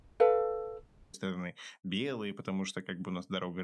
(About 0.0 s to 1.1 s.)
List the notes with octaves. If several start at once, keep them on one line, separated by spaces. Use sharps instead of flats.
A4 B4 F5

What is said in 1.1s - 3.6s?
стороны белые, потому что как бы у нас дорога